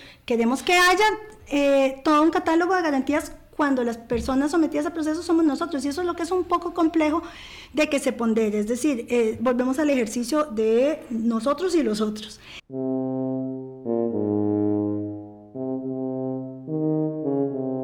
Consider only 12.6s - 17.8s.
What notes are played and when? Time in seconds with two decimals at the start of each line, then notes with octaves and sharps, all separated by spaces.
12.72 C3
13.85 A#2
14.13 G#2
15.55 C3
15.84 C3
16.67 D#3
17.24 C#3
17.52 C3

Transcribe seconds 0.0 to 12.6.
queremos que haya eh, todo un catálogo de garantías cuando las personas sometidas a procesos somos nosotros. Y eso es lo que es un poco complejo de que se pondere. Es decir, eh, volvemos al ejercicio de nosotros y los otros.